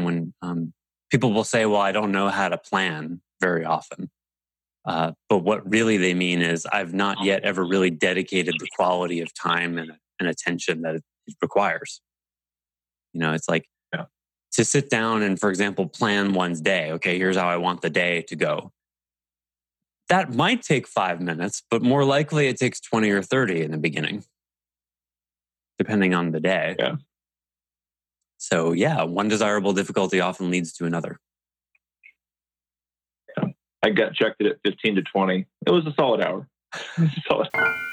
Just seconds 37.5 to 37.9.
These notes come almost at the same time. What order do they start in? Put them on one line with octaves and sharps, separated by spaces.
C7 F#6 F6 D7